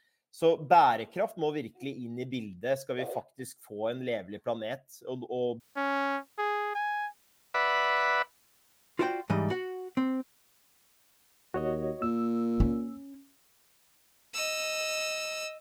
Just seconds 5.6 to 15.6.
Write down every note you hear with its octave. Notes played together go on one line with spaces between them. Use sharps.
C#4
G#4
G#5
B4 D5 E5 F#5 B5
F4 F#4 C5 D5 F5 G5
G#2 E3 G3 D#5
F#4 F#5
C4
D#2 F#4 C#5 D#5
A#2 A#3 E6
C#4
D#5 E6